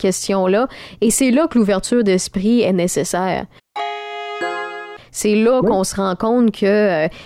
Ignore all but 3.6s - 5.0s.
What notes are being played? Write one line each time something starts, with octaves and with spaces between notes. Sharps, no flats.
G#4 F5 G#5
F4 C5 G#6